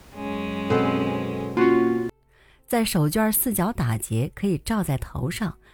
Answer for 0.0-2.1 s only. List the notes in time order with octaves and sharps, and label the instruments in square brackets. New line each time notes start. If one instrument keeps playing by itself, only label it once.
[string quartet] F#2 G#3 C#4
[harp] B2 C4 [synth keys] A4
[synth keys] A#3 C#4 [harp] F4 F#4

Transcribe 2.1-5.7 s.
在手绢儿四角打结，可以罩在头上，